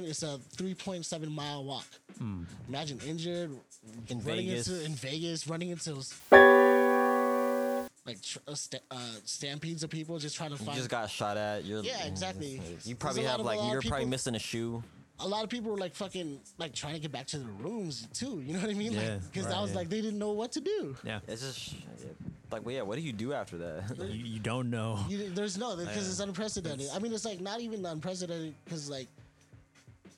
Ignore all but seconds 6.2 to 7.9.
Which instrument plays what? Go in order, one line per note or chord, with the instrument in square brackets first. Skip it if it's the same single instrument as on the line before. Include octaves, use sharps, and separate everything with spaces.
[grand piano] B3 G4 C#5 G5 G#6 A6